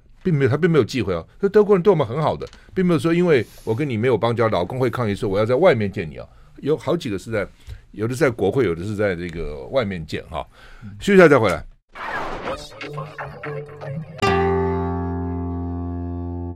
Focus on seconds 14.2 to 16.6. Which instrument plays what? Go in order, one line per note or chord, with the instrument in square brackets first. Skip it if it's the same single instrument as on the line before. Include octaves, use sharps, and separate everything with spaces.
[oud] F2 G4